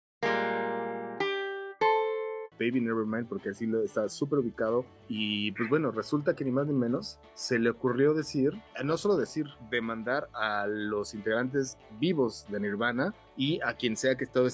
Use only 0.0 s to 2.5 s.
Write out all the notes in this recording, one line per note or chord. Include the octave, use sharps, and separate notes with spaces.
A#2 G3 G#3 A#3
G4
A4 C5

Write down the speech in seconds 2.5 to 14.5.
Baby Nevermind porque así lo está súper ubicado. Y pues bueno, resulta que ni más ni menos se le ocurrió decir, eh, no solo decir, demandar a los integrantes vivos de Nirvana y a quien sea que vez